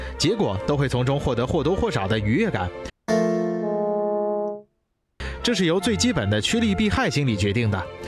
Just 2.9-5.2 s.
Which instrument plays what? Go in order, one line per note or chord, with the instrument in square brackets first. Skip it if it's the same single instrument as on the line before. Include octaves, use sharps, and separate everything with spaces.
[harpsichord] F3 A3 A#4
[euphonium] G#3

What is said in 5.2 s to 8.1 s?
这是由最基本的趋利避害心理决定的。